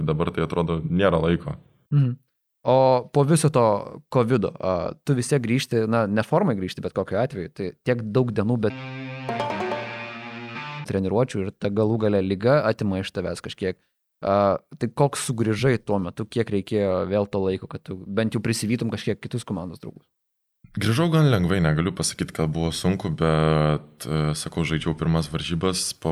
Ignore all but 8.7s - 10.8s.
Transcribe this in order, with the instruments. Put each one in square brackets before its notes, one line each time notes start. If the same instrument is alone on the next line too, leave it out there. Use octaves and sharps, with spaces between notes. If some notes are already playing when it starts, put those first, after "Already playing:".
Already playing: [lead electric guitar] C3
[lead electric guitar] A#2 [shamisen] A#3
[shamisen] D4
[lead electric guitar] G2 [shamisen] D#4
[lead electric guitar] A2 [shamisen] F#4
[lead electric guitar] A#2 [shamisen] D4
[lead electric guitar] D3